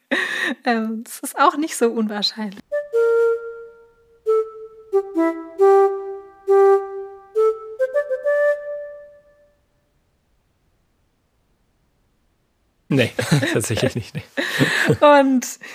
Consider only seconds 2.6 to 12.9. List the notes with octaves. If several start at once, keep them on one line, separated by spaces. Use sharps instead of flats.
D5
A#4
A4
G4
E4
G4
G4
A4
C5
D5
C5
D5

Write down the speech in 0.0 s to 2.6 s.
ähm, das ist auch nicht so unwahrscheinlich.